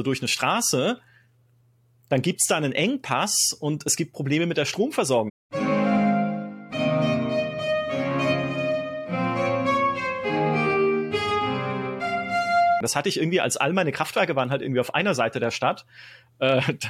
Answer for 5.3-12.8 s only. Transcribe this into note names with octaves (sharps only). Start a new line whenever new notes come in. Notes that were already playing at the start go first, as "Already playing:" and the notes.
D#3 G#3 C4 C#5
F5
C3 D#3 A#3 D#5
D#5
D#5
D#5
C#3 F3 C4 C#5
D#5
D#5
A#2 F3 C4
C#5
C#5
C5
D#3 A#3 G#4
G4
G#4
C3 G3 C4
F5
F5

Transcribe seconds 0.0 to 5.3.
durch eine Straße, dann gibt's da einen Engpass und es gibt Probleme mit der Stromversorgung.